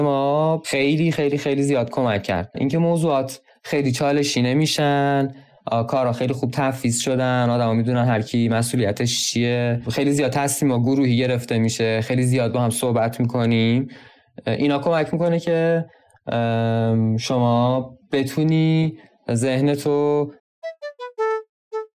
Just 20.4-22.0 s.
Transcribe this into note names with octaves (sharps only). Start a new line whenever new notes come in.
E5
D5
B4
A4
A4